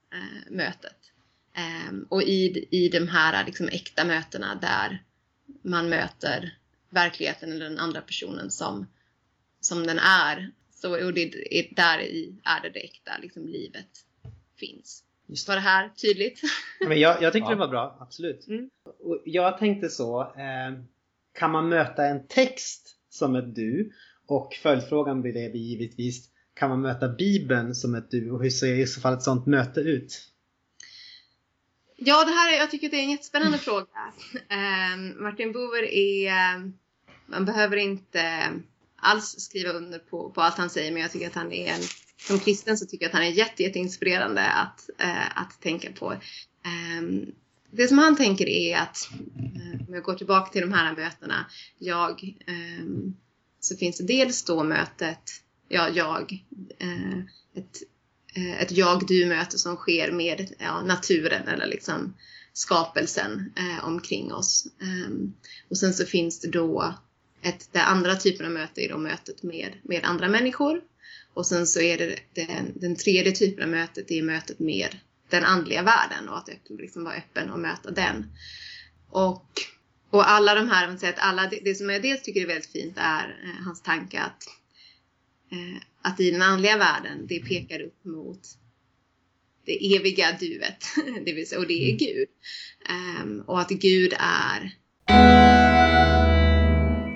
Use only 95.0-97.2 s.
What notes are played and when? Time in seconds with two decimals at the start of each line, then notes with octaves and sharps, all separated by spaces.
95.09 D#2 G#3 B3 E4 F#5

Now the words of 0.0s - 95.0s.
eh, mötet. Ehm, och i, i de här liksom, äkta mötena där man möter verkligheten eller den andra personen som, som den är. Så, och det är där i är det det äkta liksom, livet finns. Just. Var det här tydligt? Men jag, jag tyckte ja. det var bra, absolut. Mm. Och jag tänkte så, eh, kan man möta en text som ett du? Och följdfrågan blir det givetvis, kan man möta Bibeln som ett du? Och hur ser i så fall ett sånt möte ut? Ja, det här är, jag tycker det är en jättespännande fråga. Eh, Martin Buber är, man behöver inte alls skriva under på, på allt han säger, men jag tycker att han är en som kristen så tycker jag att han är jätte, jätteinspirerande att, eh, att tänka på. Eh, det som han tänker är att, eh, om jag går tillbaka till de här mötena, jag, ehm, så finns det dels då mötet, ja, jag, eh, ett, eh, ett jag-du-möte som sker med ja, naturen eller liksom skapelsen eh, omkring oss. Ehm, och sen så finns det då ett, det andra typen av möte är då mötet med, med andra människor. Och sen så är det den, den tredje typen av mötet, det är mötet med den andliga världen och att liksom vara öppen och möta den. Och, och alla de här, att alla, det, det, som jag dels tycker är väldigt fint är eh, hans tanke att, eh, att i den andliga världen, det pekar upp mot det eviga duet, det vill säga, och det är mm. Gud. Um, och att Gud är